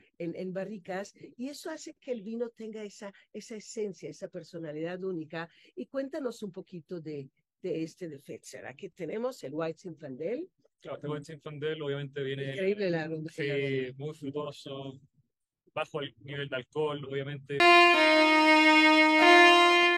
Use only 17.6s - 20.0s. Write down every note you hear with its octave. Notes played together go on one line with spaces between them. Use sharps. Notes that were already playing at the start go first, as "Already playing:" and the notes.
Already playing: F4
D#4
F4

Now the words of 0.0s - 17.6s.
en, en, barricas. Y eso hace que el vino tenga esa, esa esencia, esa personalidad única. Y cuéntanos un poquito de, de este de Fetzer. Aquí tenemos el White Zinfandel. Claro, este White Zinfandel obviamente viene Increíble la sí, muy frutoso, bajo el nivel de alcohol, obviamente